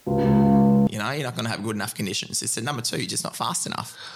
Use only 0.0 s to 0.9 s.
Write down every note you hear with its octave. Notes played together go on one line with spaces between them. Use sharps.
C#2
C#2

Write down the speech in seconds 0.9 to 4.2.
You know, you're not going to have good enough conditions. He said, number two, you're just not fast enough.